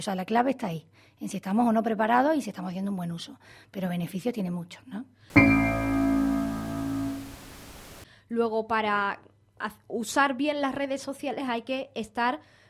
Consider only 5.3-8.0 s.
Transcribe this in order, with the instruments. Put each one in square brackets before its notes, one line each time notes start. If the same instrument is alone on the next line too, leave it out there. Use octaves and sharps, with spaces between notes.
[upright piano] A1 C7 D7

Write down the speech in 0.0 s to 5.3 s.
O sea, la clave está ahí, en si estamos o no preparados y si estamos haciendo un buen uso. Pero beneficios tiene muchos, ¿no?